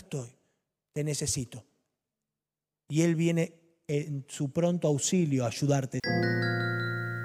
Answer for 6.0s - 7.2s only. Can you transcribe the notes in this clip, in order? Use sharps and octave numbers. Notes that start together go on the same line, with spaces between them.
A#2 F3 G#3 B3 G#6 B6
F#6 A#6
F6 G#6
F6
F6